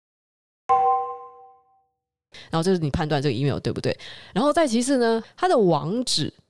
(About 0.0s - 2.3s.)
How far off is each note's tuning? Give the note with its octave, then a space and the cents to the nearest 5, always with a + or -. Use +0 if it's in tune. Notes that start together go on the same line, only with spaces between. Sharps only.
B4 -35 G5 -20 C6 -5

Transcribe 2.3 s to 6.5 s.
然后就是你判断这个 email 对不对？然后再其次呢，他的网址。